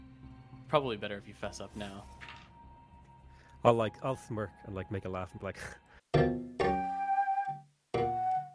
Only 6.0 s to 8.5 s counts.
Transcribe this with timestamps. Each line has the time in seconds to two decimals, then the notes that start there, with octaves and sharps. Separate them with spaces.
6.14 B2 D#3 F3
6.60 F#2 C#4 G5
7.94 A#2 F#5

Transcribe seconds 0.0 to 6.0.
Probably better if you fess up now. I'll like I'll smirk and like make a laugh and be like,